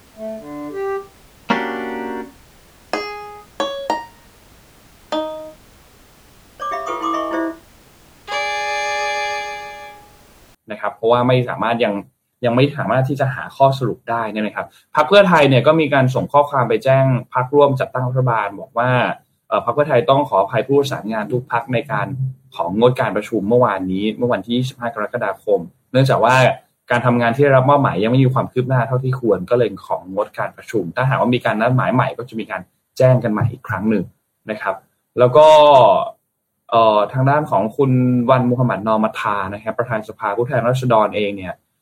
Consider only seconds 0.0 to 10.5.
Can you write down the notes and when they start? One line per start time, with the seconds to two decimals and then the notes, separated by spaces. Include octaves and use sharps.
0.16 A3
0.37 D3
0.72 G4
1.50 A#3 C#4 D4 F#4 G4
2.93 G#4
3.60 C#5
3.90 A#5
5.12 D#4
6.60 C#5 D5 D6
6.71 G4 E5 F5 B5
6.86 F4 A4 B4 G5 C#6 D#6
7.00 E4 G5 C6 D6 D#6
7.13 D#5 E5 G#5 B5 C#6
7.31 E4 F4 G4 C5 D5 E5
8.27 G#4 D5